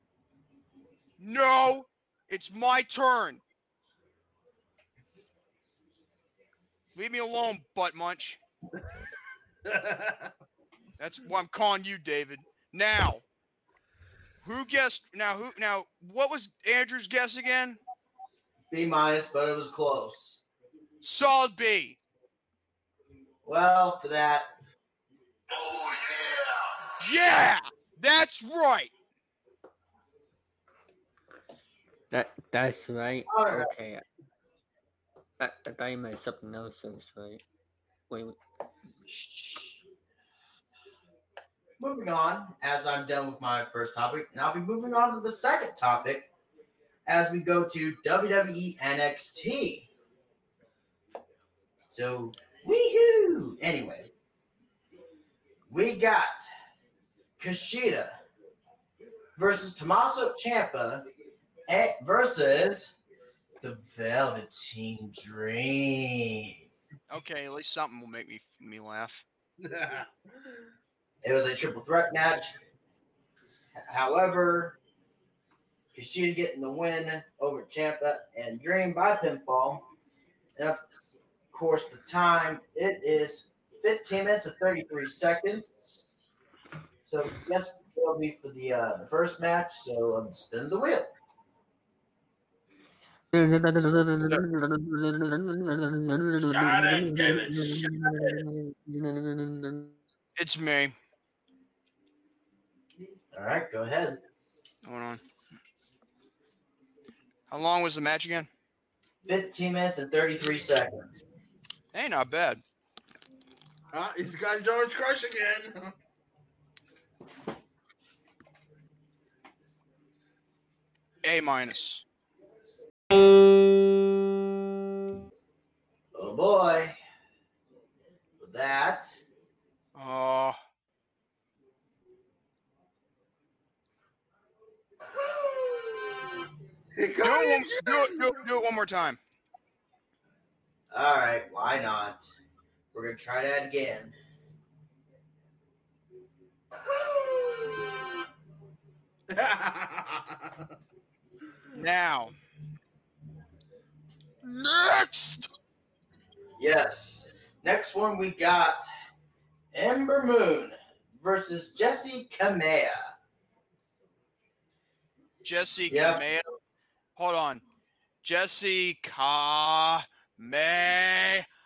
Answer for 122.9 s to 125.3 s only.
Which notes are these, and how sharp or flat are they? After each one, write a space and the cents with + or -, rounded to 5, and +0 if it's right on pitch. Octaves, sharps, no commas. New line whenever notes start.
G3 +0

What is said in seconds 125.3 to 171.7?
Oh boy. With that, Oh, He do, it it one, do, it, do, it, do it one more time. all right, why not? We're gonna try that again. Now. Next. Yes. Next one we got Ember Moon versus Jessi Kamea. Jessi Yep. Kamea. Hold on. Jessi Ka May